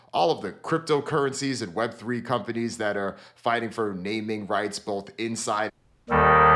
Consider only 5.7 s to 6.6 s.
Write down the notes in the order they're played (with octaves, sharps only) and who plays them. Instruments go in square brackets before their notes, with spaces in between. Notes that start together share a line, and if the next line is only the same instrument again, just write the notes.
[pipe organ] D#2 D#3 G3 A4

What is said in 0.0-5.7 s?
all of the cryptocurrencies and Web3 companies that are fighting for naming rights both inside